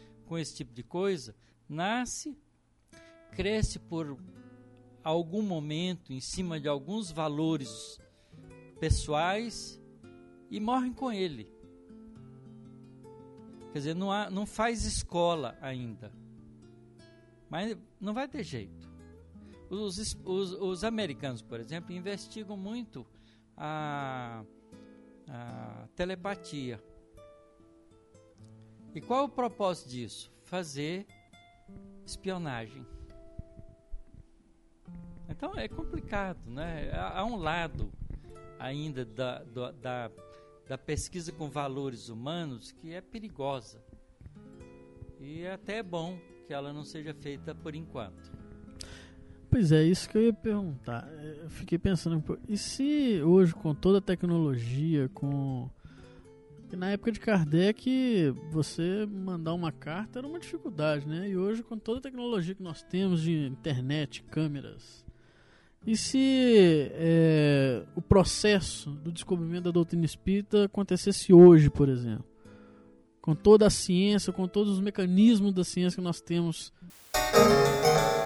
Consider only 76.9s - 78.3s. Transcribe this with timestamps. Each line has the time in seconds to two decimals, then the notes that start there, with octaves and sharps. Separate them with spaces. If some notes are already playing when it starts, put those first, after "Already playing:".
77.14 D4 D#4 F#4 D#5
77.33 A#1 A#2 D3 G#3 D#4 D#5
77.48 C#3 C6
77.65 D4
77.83 D#3 F#5 C6
77.95 A2 D4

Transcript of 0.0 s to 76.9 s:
com esse tipo de coisa, nasce, cresce por algum momento em cima de alguns valores pessoais e morrem com ele. Quer dizer, não, há, não faz escola ainda. Mas não vai ter jeito. Os, os, os americanos, por exemplo, investigam muito a a telepatia. E qual o propósito disso? Fazer espionagem. Então é complicado, né? Há um lado ainda da, da, da pesquisa com valores humanos que é perigosa. E até é bom que ela não seja feita por enquanto. Pois é, isso que eu ia perguntar. Eu fiquei pensando, e se hoje com toda a tecnologia, com na época de Kardec você mandar uma carta era uma dificuldade, né? E hoje com toda a tecnologia que nós temos de internet, câmeras, e se é, o processo do descobrimento da doutrina espírita acontecesse hoje, por exemplo? Com toda a ciência, com todos os mecanismos da ciência que nós temos